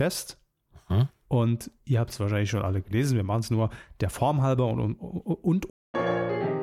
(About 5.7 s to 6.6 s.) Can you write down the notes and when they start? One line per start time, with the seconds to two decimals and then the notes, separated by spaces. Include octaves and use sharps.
5.94 A#1 A#2 F3 A#3 C#5
6.07 C#5
6.17 C#5
6.29 G#4
6.40 C3 D#3 G4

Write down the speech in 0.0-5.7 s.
fest. Hm? Und ihr habt es wahrscheinlich schon alle gelesen. Wir machen es nur der Form halber und, und, und